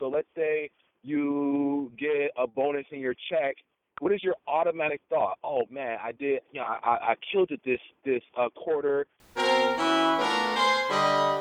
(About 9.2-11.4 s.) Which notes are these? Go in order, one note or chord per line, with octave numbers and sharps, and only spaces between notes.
B2 C4 A#4
E3 C#4 E4 F#4 B4
A3 B3 D4 F4 A#4
C5 G#5 C6
D3 G3 D#5 B5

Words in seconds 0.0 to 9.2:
So let's say you get a bonus in your check. What is your automatic thought? Oh man, I did, you know, I, I killed it this this uh, quarter,